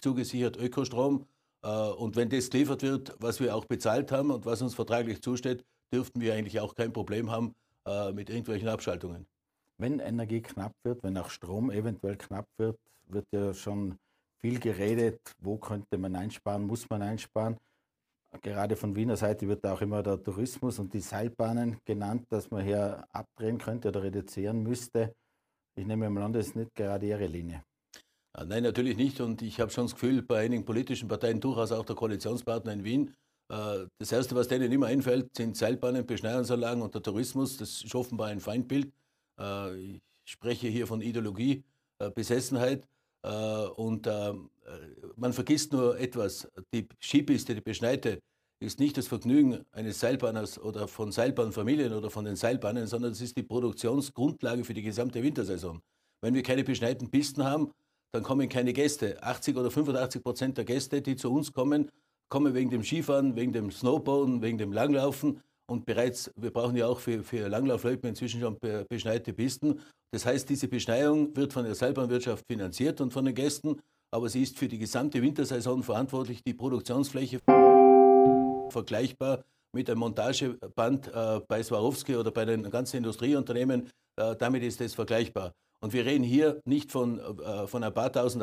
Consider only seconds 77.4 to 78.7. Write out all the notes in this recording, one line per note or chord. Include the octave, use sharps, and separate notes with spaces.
C4 G4 F5 G5